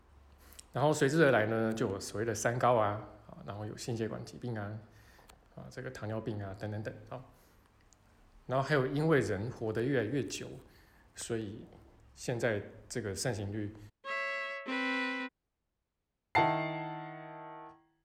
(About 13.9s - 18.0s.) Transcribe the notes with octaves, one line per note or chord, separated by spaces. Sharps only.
C#5 E5
C4 B4
D#3 E4 F#5 A5 C7